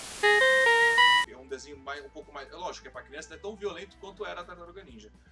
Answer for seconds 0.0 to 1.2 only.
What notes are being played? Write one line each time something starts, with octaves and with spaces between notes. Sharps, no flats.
G#4 A#6
C5
A#4
B5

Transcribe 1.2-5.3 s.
É um desenho mais, um pouco mais. Lógico que é pra criança não é tão violento quanto era a tartaruga ninja.